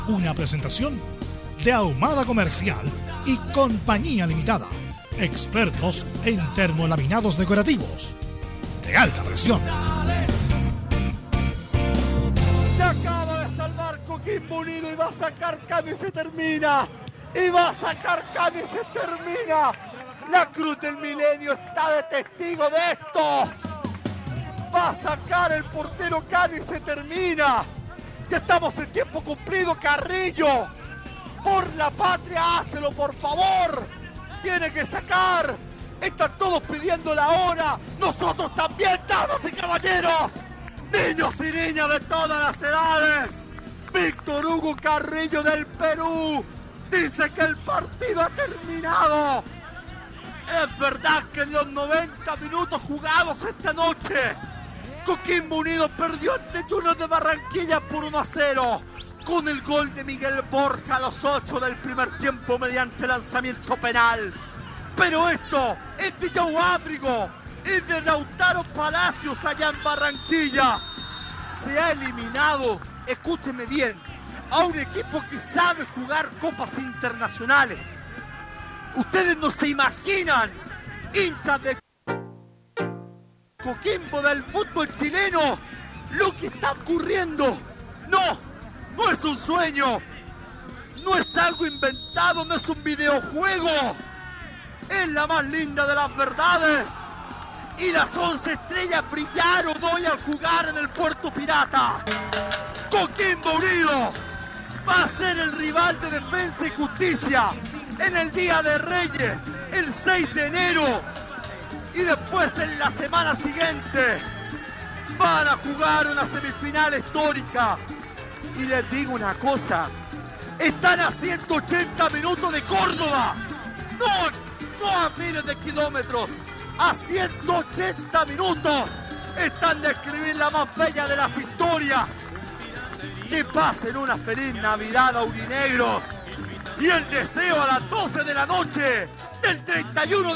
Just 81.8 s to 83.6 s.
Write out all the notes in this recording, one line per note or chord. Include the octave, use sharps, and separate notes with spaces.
A#2 F3 D4 G4 A#4
A#2 F3 D4 G4 A#4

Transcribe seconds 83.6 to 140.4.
Coquimbo del fútbol chileno, lo que está ocurriendo. No, no es un sueño, no es algo inventado, no es un videojuego. Es la más linda de las verdades. Y las 11 estrellas brillaron hoy al jugar en el puerto pirata. Coquimbo Unido va a ser el rival de defensa y justicia en el Día de Reyes, el 6 de enero. Y después en la semana siguiente van a jugar una semifinal histórica. Y les digo una cosa, están a 180 minutos de Córdoba. No, a miles de kilómetros. A 180 minutos están de escribir la más bella de las historias. Que pasen una feliz Navidad aurinegros. Y el deseo a las 12 de la noche del 31